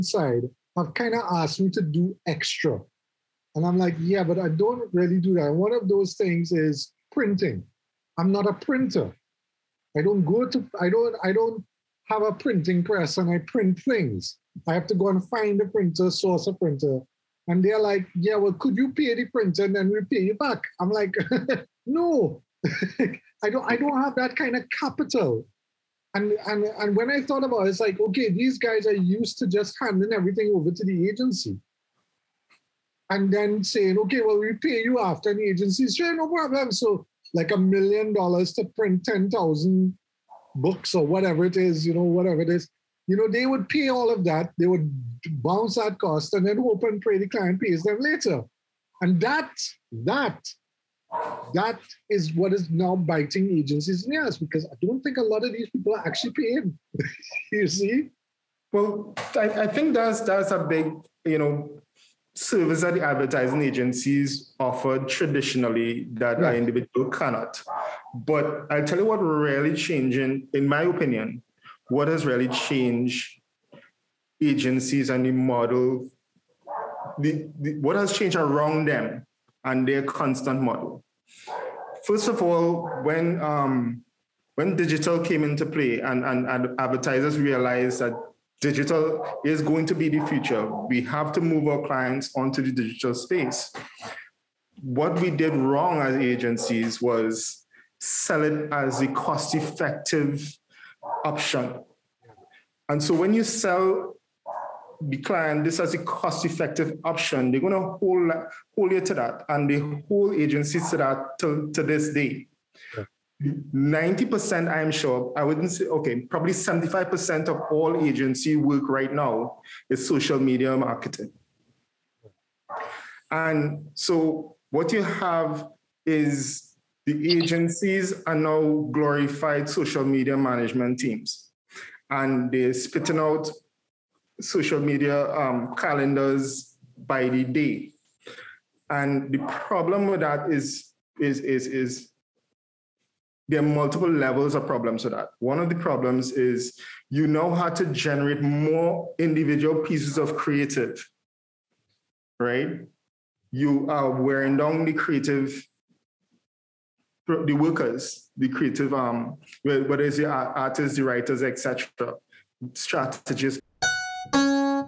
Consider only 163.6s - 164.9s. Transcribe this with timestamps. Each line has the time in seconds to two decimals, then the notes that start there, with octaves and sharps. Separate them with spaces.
163.82 F#5
164.33 C#4